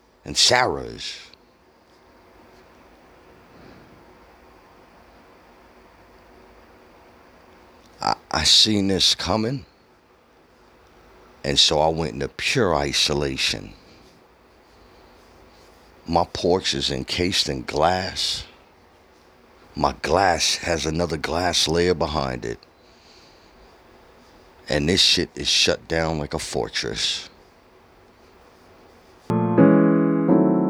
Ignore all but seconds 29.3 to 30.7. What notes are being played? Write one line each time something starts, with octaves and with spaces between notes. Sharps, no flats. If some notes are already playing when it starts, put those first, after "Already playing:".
Already playing: A#2 F3 A3
E3 G#3 C#4
D#3 F#3 A3 C4 E4